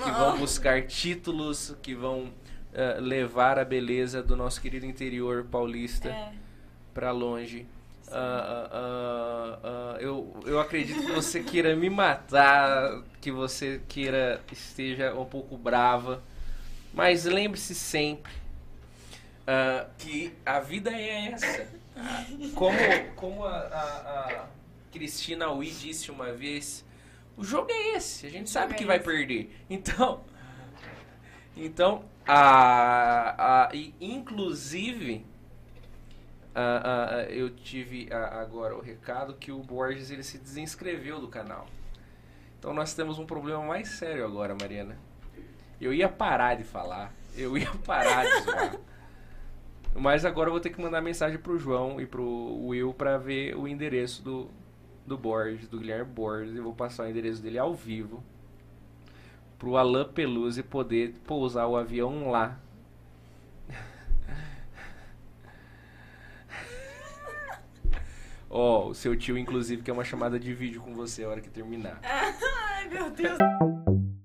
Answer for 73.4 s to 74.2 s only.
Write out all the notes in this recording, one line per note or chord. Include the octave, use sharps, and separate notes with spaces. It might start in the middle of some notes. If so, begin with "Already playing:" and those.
Already playing: G3 E5 G5
E3
G2